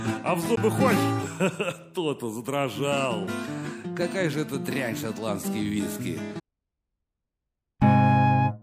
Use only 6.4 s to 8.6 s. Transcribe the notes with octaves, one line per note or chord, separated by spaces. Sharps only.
G#2 C3 G#5